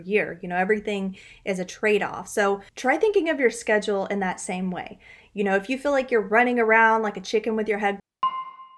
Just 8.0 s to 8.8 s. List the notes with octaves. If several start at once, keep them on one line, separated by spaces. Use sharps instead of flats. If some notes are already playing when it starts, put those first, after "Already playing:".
C6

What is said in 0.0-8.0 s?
year. You know, everything is a trade off. So try thinking of your schedule in that same way. You know, if you feel like you're running around like a chicken with your head